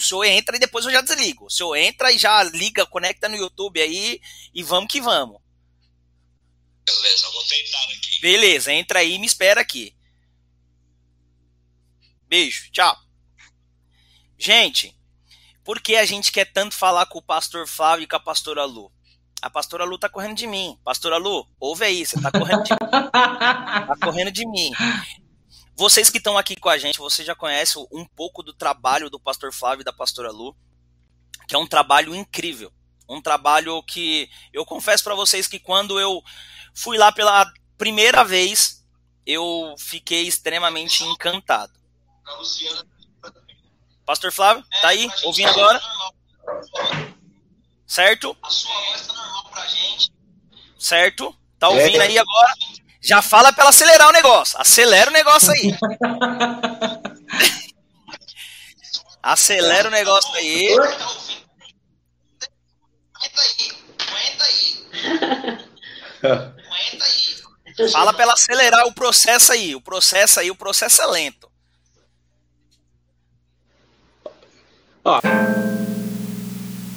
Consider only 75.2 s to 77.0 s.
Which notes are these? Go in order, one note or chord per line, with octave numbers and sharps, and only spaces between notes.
B1 G#3 A3 C5 F#5 A5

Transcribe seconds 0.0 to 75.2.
senhor entra e depois eu já desligo. O senhor entra e já liga, conecta no YouTube aí e vamos que vamos. Beleza, vou tentar aqui. Beleza, entra aí e me espera aqui. Beijo, tchau. Gente, por que a gente quer tanto falar com o pastor Flávio e com a pastora Lu? A pastora Lu tá correndo de mim. Pastora Lu, ouve aí, você tá correndo de mim. tá correndo de mim. Vocês que estão aqui com a gente, você já conhece um pouco do trabalho do pastor Flávio e da pastora Lu, que é um trabalho incrível. Um trabalho que eu confesso para vocês que quando eu fui lá pela primeira vez, eu fiquei extremamente encantado. Pastor Flávio, tá aí? Ouvindo agora? Certo? A sua voz tá normal pra gente. Certo? Tá ouvindo é. aí agora? Já fala para ela acelerar o negócio. Acelera o negócio aí. Acelera o negócio aí. Aguenta aí. Aguenta aí. Aguenta aí. Fala para ela acelerar o processo aí. O processo aí, o processo é lento. Ah,